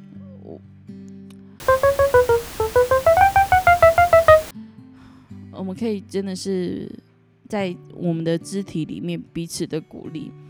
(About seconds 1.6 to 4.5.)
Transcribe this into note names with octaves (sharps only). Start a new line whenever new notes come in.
C5
C#5
C#5
B4
A#4
A4
B4
C5
E5
F#5
G5
G5
F#5
F5
E5
F5
E5
D#5